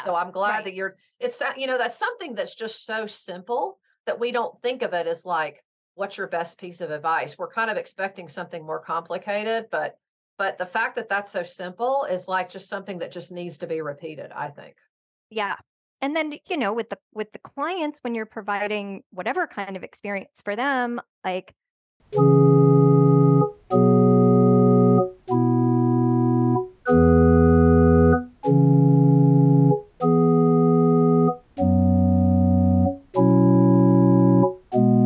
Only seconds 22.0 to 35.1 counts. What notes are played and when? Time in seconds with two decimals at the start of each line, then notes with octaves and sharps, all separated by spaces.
22.15 C#3 E3 C#4 G#4
23.72 B2 F#3 B3 G#4
25.29 B2 B3 E4
26.86 E2 E3 B3 G#4 B4
28.44 C#3 E3 C#4
30.02 E3 B3 G#4
31.59 F#2 F#3 B3
33.16 B2 F#3 C#4 E4
34.73 B2 G#3 B3